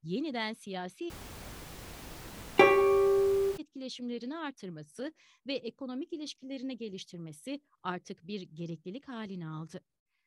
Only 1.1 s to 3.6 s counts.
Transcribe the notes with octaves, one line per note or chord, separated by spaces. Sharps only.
G4 C#5